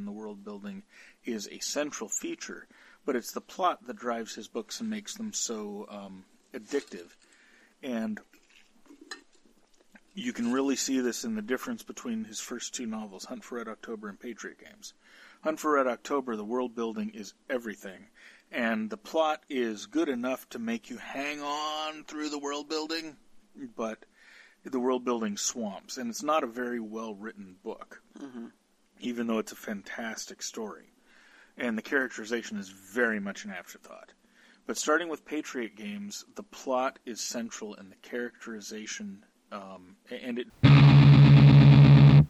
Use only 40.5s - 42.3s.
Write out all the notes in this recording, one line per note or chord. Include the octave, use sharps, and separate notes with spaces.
D2 C#3